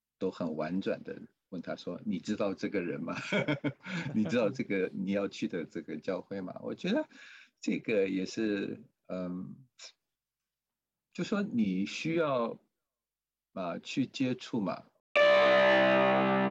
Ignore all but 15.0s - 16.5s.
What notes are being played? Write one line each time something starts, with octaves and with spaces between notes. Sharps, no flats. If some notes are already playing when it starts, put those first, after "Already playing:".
C2 D5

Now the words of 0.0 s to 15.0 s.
都很婉转的。问他说：“你知道这个人吗？你知道这个你要去的这个教会吗？”我觉得这个也是，嗯，就说你需要啊去接触嘛。